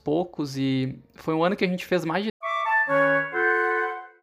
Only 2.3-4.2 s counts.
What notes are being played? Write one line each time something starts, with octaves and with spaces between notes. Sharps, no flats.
E5 C#6 D6
A5
D#3 C#4 B4 C#5
F4 A4 B4 C5 F#5